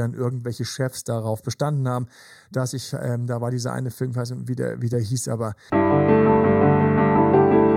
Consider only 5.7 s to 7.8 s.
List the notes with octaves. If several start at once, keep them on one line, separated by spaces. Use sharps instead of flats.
G2 E4
D3
A3
G2
G2
D3
A3
G2
G2 E4
D3 G4
A3 E4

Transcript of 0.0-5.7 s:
dann irgendwelche Chefs darauf bestanden haben, dass ich, ähm, da war dieser eine Film, weiß nicht, wie der, wie der hieß, aber